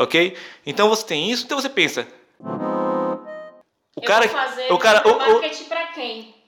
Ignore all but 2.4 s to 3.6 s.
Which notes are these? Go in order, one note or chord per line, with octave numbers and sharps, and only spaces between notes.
A#2 D3 E3 F#3 A3 C4
F3 G#3 B3 C4 D#4
D#5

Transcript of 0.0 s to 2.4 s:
Ok? Então você tem isso, então você pensa.